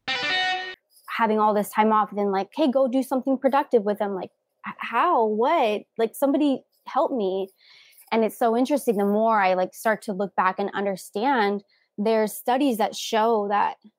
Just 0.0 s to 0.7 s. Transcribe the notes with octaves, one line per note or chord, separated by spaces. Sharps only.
C4
B4
D4
F#4